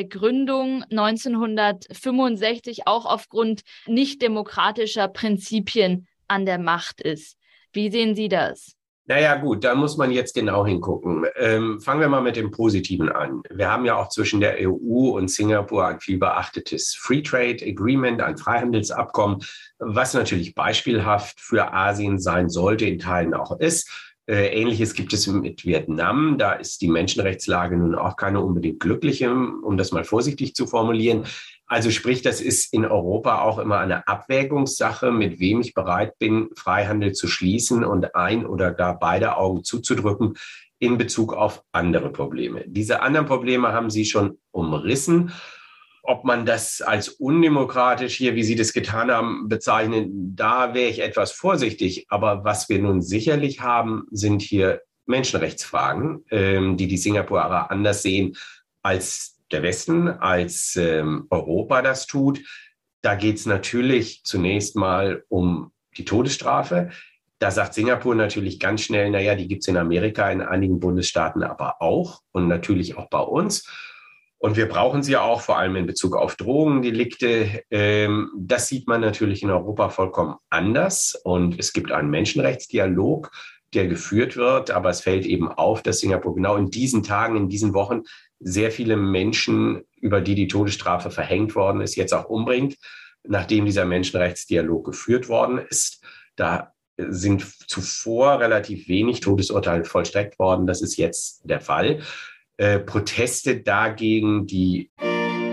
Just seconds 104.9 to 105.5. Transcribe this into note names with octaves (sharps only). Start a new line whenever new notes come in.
F3 A#3 D4 F4 A#4 D5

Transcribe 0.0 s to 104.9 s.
Gründung 1965 auch aufgrund nicht demokratischer Prinzipien an der Macht ist. Wie sehen Sie das? Naja, gut, da muss man jetzt genau hingucken. Ähm, fangen wir mal mit dem Positiven an. Wir haben ja auch zwischen der EU und Singapur ein viel beachtetes Free Trade Agreement, ein Freihandelsabkommen, was natürlich beispielhaft für Asien sein sollte, in Teilen auch ist. Äh, Ähnliches gibt es mit Vietnam. Da ist die Menschenrechtslage nun auch keine unbedingt glückliche, um das mal vorsichtig zu formulieren. Also sprich, das ist in Europa auch immer eine Abwägungssache, mit wem ich bereit bin, Freihandel zu schließen und ein oder gar beide Augen zuzudrücken in Bezug auf andere Probleme. Diese anderen Probleme haben Sie schon umrissen. Ob man das als undemokratisch hier, wie Sie das getan haben, bezeichnen, da wäre ich etwas vorsichtig. Aber was wir nun sicherlich haben, sind hier Menschenrechtsfragen, ähm, die die Singapurer anders sehen als der Westen, als ähm, Europa das tut. Da geht es natürlich zunächst mal um die Todesstrafe. Da sagt Singapur natürlich ganz schnell, naja, die gibt es in Amerika, in einigen Bundesstaaten aber auch und natürlich auch bei uns. Und wir brauchen sie auch, vor allem in Bezug auf Drogendelikte. Ähm, das sieht man natürlich in Europa vollkommen anders. Und es gibt einen Menschenrechtsdialog, der geführt wird. Aber es fällt eben auf, dass Singapur genau in diesen Tagen, in diesen Wochen sehr viele Menschen, über die die Todesstrafe verhängt worden ist, jetzt auch umbringt, nachdem dieser Menschenrechtsdialog geführt worden ist. Da sind zuvor relativ wenig Todesurteile vollstreckt worden. Das ist jetzt der Fall. Äh, Proteste dagegen, die